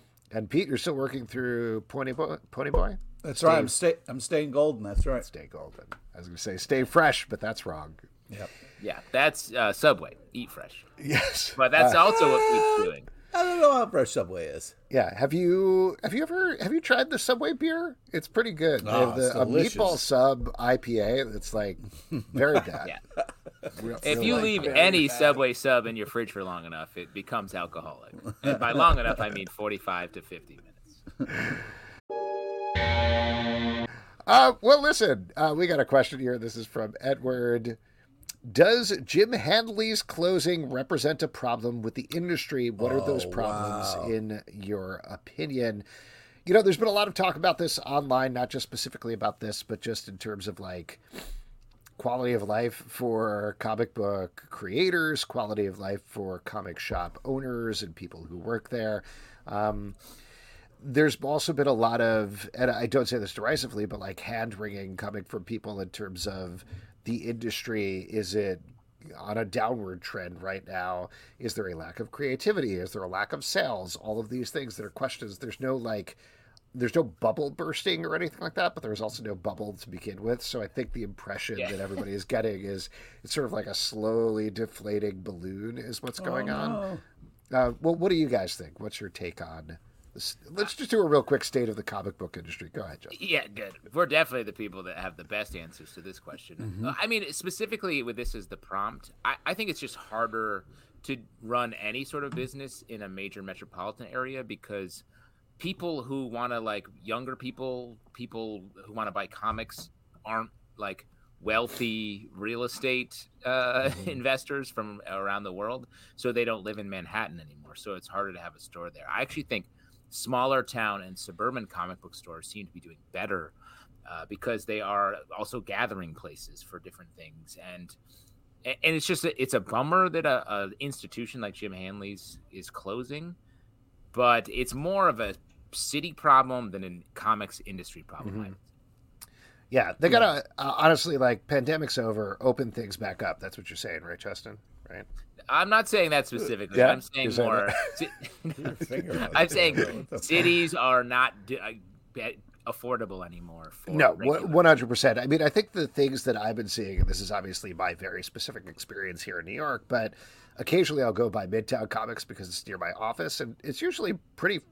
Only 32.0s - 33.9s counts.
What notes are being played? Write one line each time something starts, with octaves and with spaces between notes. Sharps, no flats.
G4 A#4 D5 G#5
E2 A#2 A#6 C#7